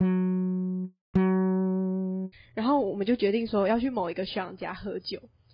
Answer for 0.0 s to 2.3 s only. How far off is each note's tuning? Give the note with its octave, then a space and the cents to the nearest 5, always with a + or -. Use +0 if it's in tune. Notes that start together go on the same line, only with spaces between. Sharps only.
F#3 -10
F#3 +25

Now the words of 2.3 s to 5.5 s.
然后我们就决定说要去某一个学长家喝酒，